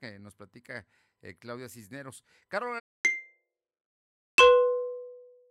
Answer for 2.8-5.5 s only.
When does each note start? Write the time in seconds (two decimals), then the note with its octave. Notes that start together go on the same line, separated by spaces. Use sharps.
3.05 C7
4.38 B4 C6 E7